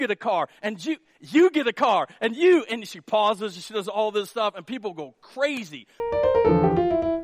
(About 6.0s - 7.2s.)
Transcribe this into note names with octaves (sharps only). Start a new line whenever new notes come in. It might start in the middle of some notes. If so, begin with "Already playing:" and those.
Already playing: A#4
D5
C5
A#4
E2 D3 F3 A4
G4
F4
E4
E4